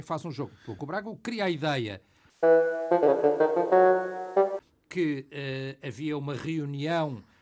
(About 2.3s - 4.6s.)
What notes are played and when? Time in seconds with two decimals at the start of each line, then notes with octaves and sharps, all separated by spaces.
2.43 E3
2.91 F3
3.03 D3
3.07 C#3
3.23 D3
3.40 D#3
3.56 F3
3.72 F#3
4.36 G3